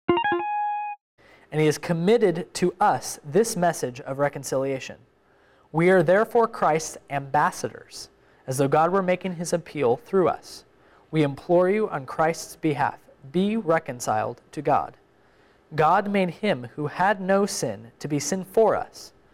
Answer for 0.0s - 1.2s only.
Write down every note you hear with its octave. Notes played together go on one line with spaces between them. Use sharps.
F4
A#5
G#5
F4
G#5